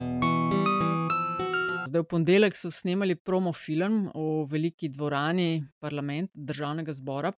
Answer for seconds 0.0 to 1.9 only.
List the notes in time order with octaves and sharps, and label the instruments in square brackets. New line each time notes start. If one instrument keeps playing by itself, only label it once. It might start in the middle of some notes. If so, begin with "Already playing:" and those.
Already playing: [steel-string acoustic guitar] E2 B2
[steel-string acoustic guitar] E3 [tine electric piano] C#6
[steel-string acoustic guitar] G3
[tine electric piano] D#6
[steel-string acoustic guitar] E3
[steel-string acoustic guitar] F3 [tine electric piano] E6
[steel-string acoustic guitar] F#4
[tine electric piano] F6
[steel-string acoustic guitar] F3